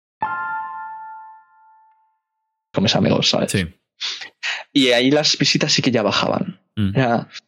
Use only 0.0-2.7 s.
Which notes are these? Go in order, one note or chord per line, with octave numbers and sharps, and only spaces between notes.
A5 C6 F6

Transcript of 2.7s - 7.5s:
con mis amigos, ¿sabes? Sí. Y ahí las visitas sí que ya bajaban. Mm. Ya,